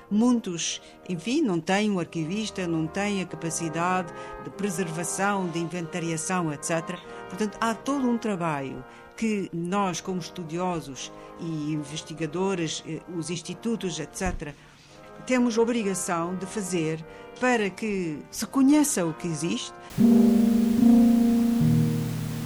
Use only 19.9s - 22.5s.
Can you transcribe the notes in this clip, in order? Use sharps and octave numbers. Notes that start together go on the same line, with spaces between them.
G3 G#3 A#3 B3
A#3 C4
A#2 D#3